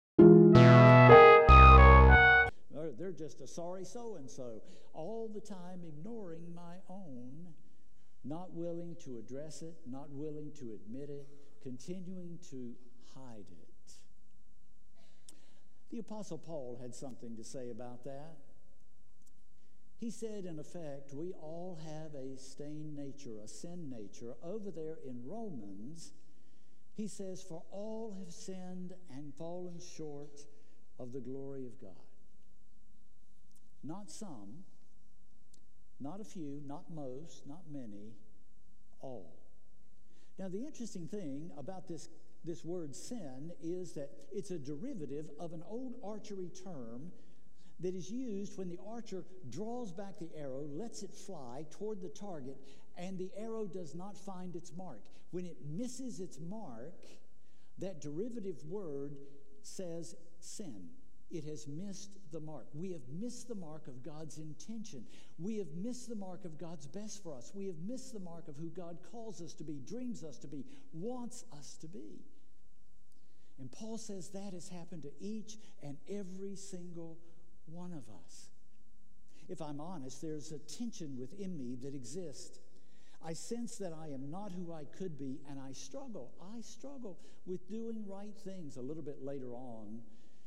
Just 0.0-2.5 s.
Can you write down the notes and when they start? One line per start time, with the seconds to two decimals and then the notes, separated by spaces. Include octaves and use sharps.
0.18 E3 G#3 F4
0.55 B2 E5
1.09 G#4 A#4 D#5 G5
1.49 C2 D#6
1.78 C#5
2.11 F#5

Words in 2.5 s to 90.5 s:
Uh, they're just a sorry so and so. All the time ignoring my own, not willing to address it, not willing to admit it, continuing to hide it. The Apostle Paul had something to say about that. He said, in effect, we all have a stained nature, a sin nature. Over there in Romans, he says, For all have sinned and fallen short of the glory of God. Not some, not a few, not most, not many, all. Now, the interesting thing about this, this word sin is that it's a derivative of an old archery term that is used when the archer draws back the arrow, lets it fly toward the target, and the arrow does not find its mark. When it misses its mark, that derivative word says sin it has missed the mark. We have missed the mark of God's intention. We have missed the mark of God's best for us. We have missed the mark of who God calls us to be, dreams us to be, wants us to be. And Paul says that has happened to each and every single one of us. If I'm honest, there's a tension within me that exists. I sense that I am not who I could be, and I struggle. I struggle with doing right things a little bit later on